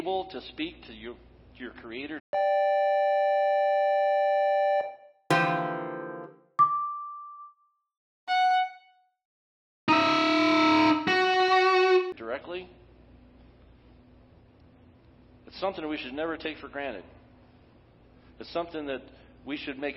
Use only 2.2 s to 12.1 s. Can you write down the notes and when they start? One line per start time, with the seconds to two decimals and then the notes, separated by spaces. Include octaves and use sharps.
2.33 D5 G5
5.30 D3 E3 F3 A#3 G4 C5
6.59 D6
8.28 F#5
9.89 D#4 E5
11.08 F#4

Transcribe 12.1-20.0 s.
directly? It's something we should never take for granted. It's something that we should make